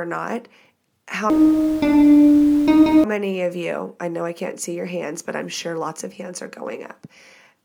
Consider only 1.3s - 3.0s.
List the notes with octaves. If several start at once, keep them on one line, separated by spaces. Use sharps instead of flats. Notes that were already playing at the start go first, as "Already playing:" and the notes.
Already playing: D#4
D4
D#4
D#4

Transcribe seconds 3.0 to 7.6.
many of you, I know I can't see your hands, but I'm sure lots of hands are going up,